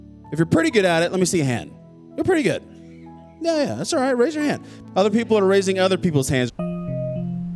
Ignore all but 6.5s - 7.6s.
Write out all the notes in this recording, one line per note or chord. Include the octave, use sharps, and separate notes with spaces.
F3 D#5
C3
F3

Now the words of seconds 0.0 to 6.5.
If you're pretty good at it, let me see a hand. You're pretty good. Yeah, yeah, that's all right. Raise your hand. Other people are raising other people's hands.